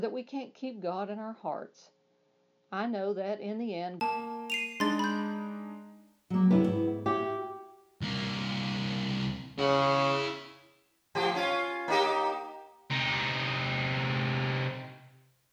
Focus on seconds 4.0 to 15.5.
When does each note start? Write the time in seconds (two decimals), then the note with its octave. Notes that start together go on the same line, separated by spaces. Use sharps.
4.01 A#3 A5
4.50 C7 D#7 F7
4.80 G#3 D4 D#4 C6 A6
4.99 B5 G6
6.30 F#3 G3 A#3
6.51 F#2 C3 B3 D4 E4
6.63 D#2 G#2
7.06 E4 F#4 G4 E5
8.01 C2 A#3
9.59 C#3 E4 F#5
11.15 A2 F3 G4
11.35 C#4 F4
11.88 A#3 D#4 G4
12.91 C3 D#4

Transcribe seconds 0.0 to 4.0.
that we can't keep God in our hearts. I know that in the end